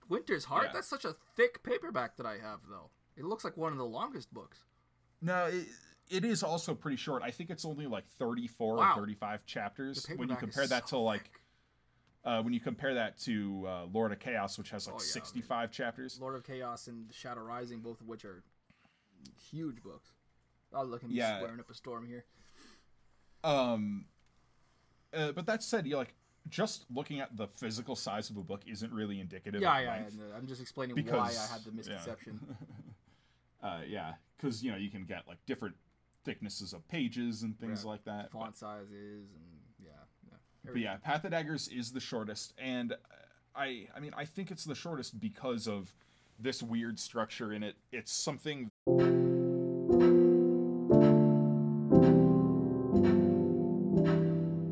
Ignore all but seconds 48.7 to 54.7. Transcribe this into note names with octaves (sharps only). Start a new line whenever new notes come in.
C3 F3 C4
F3 B3 F4
D3 A3 D4 F4 A4
E2 B2 G3 C4 E4
G2 F3 B3
E3 G3 D4